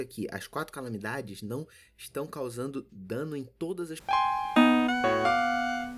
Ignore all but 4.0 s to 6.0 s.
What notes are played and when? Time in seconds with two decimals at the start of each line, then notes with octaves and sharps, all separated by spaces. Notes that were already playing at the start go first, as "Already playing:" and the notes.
4.09 G5 G#5 C6
4.56 B3 D#4
4.88 F#5
5.04 A2 F#4 C#5
5.25 F5 D6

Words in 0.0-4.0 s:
que as quatro calamidades não estão causando dano em todas as